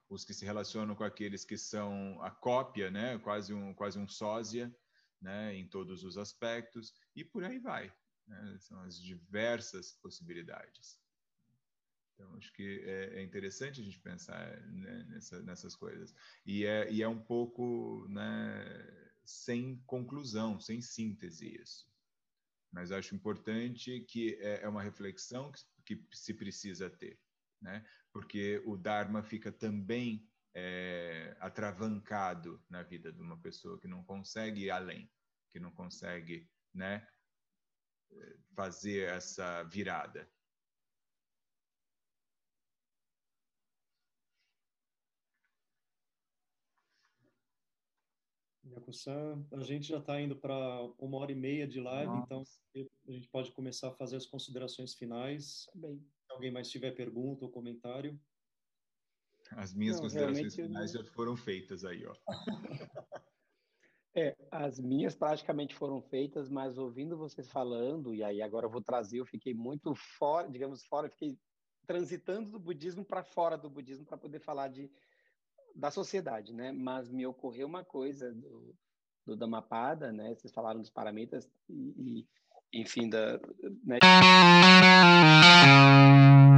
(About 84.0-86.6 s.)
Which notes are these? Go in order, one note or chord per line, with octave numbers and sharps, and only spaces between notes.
F#3
F#3
F3
F#3
F#3
F3
D#3
F3
C#3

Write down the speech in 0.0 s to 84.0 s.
Os que se relacionam com aqueles que são a cópia, né? quase, um, quase um sósia, né? em todos os aspectos. E por aí vai. Né? São as diversas possibilidades. Então, acho que é, é interessante a gente pensar né, nessa, nessas coisas. E é, e é um pouco né, sem conclusão, sem síntese isso. Mas acho importante que é, é uma reflexão que, que, se precisa ter, né? porque o Dharma fica também é, atravancado na vida de uma pessoa que não consegue ir além, que não consegue né, fazer essa virada. Yakusan, a gente já está indo para uma hora e meia de live, Nossa. então a gente pode começar a fazer as considerações finais. Bem. Se alguém mais tiver pergunta ou comentário. As minhas não, considerações finais não... já foram feitas aí, ó. É, as minhas praticamente foram feitas, mas ouvindo vocês falando, e aí agora eu vou trazer, eu fiquei muito fora, digamos, fora, fiquei transitando do budismo para fora do budismo para poder falar de da sociedade, né? Mas me ocorreu uma coisa do, do Dhammapada, né? Vocês falaram dos paramitas e, e enfim, da, né?